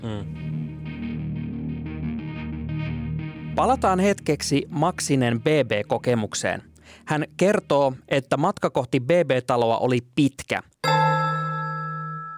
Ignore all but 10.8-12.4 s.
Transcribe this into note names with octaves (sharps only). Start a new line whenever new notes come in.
D#3 C5 A5 E6 G#6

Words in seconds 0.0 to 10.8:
Hmm. Palataan hetkeksi Maksinen BB-kokemukseen. Hän kertoo, että matka kohti BB-taloa oli pitkä–